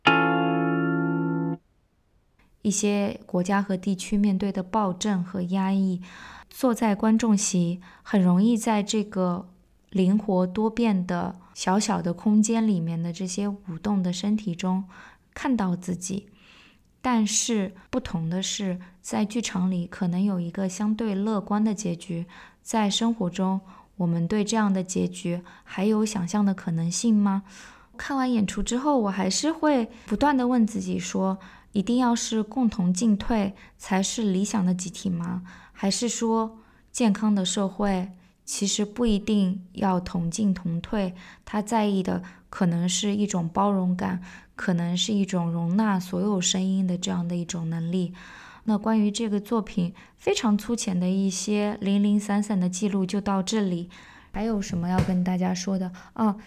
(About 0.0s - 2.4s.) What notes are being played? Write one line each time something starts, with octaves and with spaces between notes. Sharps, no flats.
E3 C#4 F4 A4 F5 G#5